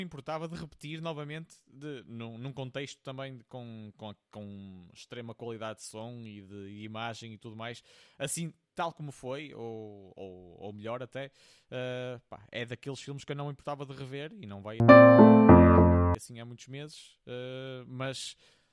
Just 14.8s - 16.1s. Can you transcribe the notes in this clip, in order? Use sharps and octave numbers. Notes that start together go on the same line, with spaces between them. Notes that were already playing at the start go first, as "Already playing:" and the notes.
Already playing: A#2
C4 D5
A3
F2
F2